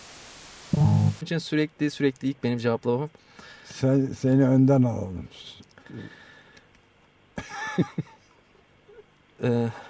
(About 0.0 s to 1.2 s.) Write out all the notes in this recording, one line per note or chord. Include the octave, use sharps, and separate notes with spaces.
G#2 D3 D#3 F3